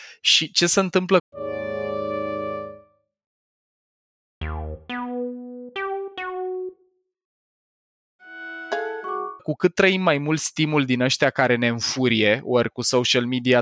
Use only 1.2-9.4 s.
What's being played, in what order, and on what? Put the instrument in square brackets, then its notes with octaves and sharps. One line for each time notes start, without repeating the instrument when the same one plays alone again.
[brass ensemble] D#2 G#2 C#5 D5
[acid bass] D#2
B3
G4
F#4
[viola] E4 F#5
[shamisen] G#4 F5 [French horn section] A4 [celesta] G#6
[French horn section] G#3 F#4 [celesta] C#6 D6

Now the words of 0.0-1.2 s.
Și ce se întâmplă?